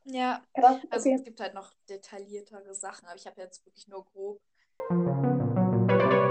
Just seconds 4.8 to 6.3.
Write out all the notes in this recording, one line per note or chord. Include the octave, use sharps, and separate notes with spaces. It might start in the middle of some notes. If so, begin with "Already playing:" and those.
Already playing: A#4 C5
F3
C#3
B3
A#2
F#3
A#2
G3 B4 C#5
C5 D5
C3
B4 C#5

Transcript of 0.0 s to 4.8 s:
Ja, Krass, also okay. es gibt halt noch detailliertere Sachen, aber ich habe jetzt wirklich nur grob